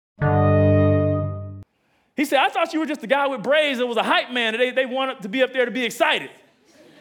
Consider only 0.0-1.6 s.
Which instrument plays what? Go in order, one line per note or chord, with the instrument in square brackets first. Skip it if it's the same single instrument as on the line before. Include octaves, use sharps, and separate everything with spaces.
[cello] G2 [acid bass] D3 [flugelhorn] D#5